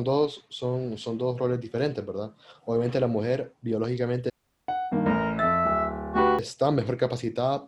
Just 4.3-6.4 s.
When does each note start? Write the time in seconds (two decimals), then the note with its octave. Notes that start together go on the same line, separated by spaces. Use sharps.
4.68 F#5
4.91 G2 D#3 A#3
5.06 A1 A2 A#4
5.39 F2 E5 A6
5.65 D1
6.15 D2 F#4 G4 B4